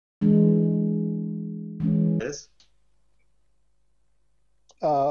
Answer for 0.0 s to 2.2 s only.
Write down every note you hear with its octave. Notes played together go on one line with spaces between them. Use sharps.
E3 G#3 D4
E3 G#3 C#4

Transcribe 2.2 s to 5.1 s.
is? uh,